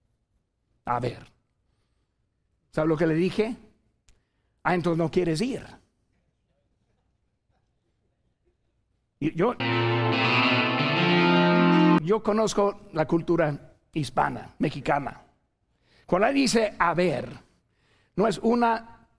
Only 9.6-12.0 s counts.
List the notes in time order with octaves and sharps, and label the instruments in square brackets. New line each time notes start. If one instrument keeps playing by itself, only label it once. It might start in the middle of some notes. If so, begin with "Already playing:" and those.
Already playing: [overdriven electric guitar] A#2 [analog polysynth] C4
[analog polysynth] A4
A4
E4
[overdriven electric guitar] A#2
[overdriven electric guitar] B2 [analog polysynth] C4
[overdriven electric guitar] B2 [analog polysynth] A4
[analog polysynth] C4
[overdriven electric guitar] D3 [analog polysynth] A4
[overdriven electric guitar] F3 [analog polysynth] C4
[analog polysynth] D#4
C4
A3
D#4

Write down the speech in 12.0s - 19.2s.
yo conozco la cultura hispana, mexicana. Cuando dice a ver, no es una